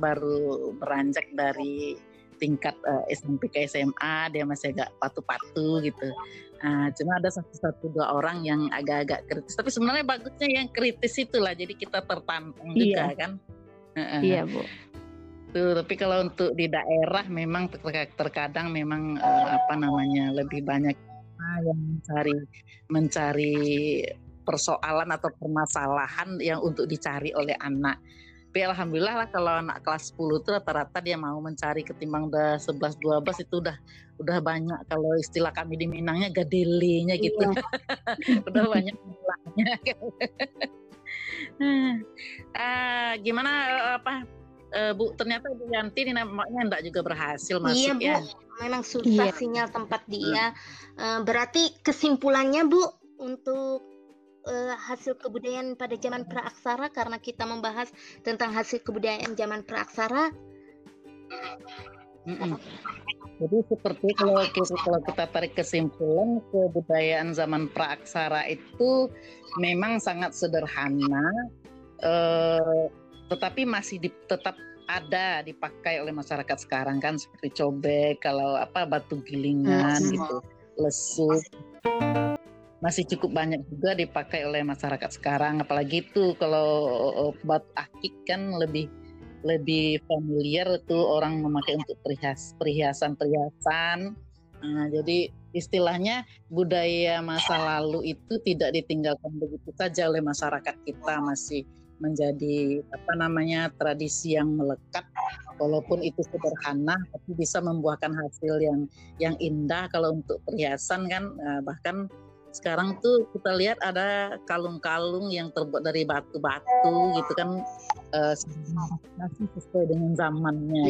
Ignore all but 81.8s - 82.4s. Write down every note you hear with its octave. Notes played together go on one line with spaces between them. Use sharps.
A#3 A#4
A#2 D4
A#3 D4